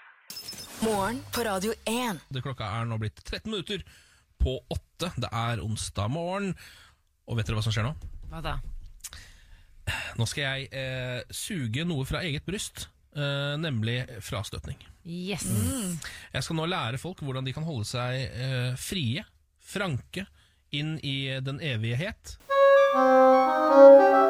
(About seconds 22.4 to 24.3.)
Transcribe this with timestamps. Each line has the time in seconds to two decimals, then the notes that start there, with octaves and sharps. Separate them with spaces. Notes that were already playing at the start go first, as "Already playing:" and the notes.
22.50 C#5
22.76 D6
22.94 C4
23.32 C#6
23.46 D#4
23.69 C#4
23.98 G4
24.12 E5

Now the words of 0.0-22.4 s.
Morgen på Radio 1. Det klokka er nå blitt 13 minutter på åtte. Det er onsdag morgen. Og vet dere hva som skjer nå? Hva da? Nå skal jeg eh, suge noe fra eget bryst, eh, nemlig frastøtning. Yes. Jeg skal nå lære folk hvordan de kan holde seg eh, frie, franke, inn i den evighet.